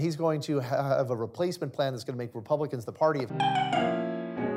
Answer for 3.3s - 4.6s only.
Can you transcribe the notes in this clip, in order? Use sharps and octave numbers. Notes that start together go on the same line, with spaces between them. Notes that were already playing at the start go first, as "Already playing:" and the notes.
Already playing: C3 D#3 G3
G5
F#5
F3 A#3 C#4 E4 F5
B2 G#3 C#4 F#4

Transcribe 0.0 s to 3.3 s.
he's going to have a replacement plan that's going to make Republicans the party of